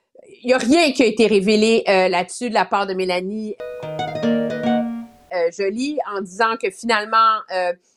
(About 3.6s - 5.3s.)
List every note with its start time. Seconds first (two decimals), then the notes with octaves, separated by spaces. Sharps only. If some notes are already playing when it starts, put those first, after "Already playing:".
Already playing: B4 D#5
3.83 D#3
3.99 F#5
4.07 F5
4.15 D#5
4.23 A#3 A#4 D5
4.50 B4 D#5
4.63 A#3 F#5